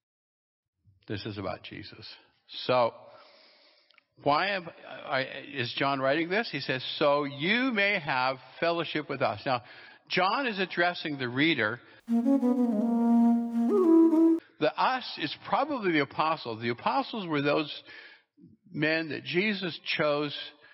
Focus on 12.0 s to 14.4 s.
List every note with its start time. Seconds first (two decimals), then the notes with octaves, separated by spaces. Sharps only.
12.08 A#3
12.24 C#4
12.41 B3
12.56 B3
12.65 A#3
12.72 G#3
12.81 A#3
13.53 A#3
13.70 G#4
13.78 F#4
13.84 E4
14.10 D#4
14.17 E4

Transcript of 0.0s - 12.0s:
This is about Jesus. So, Why am, is John writing this? He says, so you may have fellowship with us. Now, John is addressing the reader.